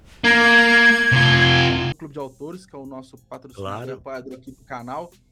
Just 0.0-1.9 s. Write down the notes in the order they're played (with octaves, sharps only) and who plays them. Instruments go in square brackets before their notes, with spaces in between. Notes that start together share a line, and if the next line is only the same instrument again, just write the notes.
[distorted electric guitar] A#3 [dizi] G#6
[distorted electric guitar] C3 F4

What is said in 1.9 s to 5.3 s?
Clube de Autores, que é o nosso patrocinador claro. e apoiador aqui do canal.